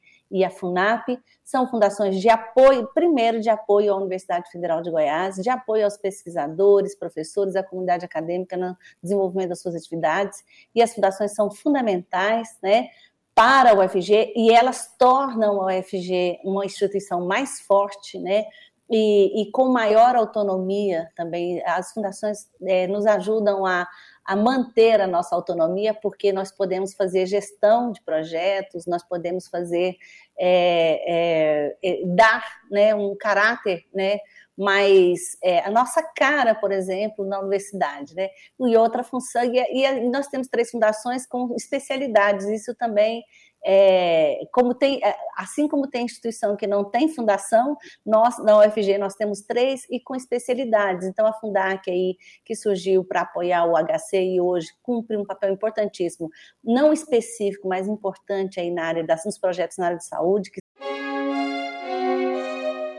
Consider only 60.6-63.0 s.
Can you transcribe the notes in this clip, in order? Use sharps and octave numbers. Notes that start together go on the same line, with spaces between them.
C#4 G#4 C#5
F5
C4 F#4
D#5